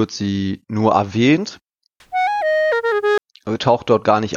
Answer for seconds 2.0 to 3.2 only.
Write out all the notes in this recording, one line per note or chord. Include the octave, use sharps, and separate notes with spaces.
F#5
G#5
D#5
A#4
A#4
G#4
G#4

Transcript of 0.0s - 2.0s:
wird sie nur erwähnt,